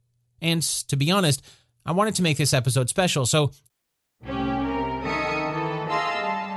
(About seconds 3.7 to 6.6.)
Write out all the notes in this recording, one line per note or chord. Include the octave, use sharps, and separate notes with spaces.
C2 A2 C#4 G4
C3 A#4
D#3 A4 E5 D#6 C#7
D#3 E3 A4
G#4 D#5 F5 A5 C6 E6
G3 A5